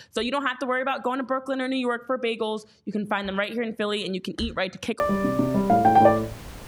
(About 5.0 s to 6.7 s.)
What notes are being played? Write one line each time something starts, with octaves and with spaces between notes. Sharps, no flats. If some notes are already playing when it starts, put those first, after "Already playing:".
Already playing: D5
G3
C3
C3
G3
A2 F5
A2 G5
A2 G5
D5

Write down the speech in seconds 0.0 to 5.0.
So you don't have to worry about going to Brooklyn or New York for bagels. You can find them right here in Philly and you can eat right to kick